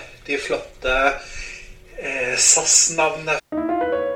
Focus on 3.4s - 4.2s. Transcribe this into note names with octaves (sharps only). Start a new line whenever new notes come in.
D#4
E4
F4
B4
C#5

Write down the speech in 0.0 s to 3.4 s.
de flotte eh, SAS-navnene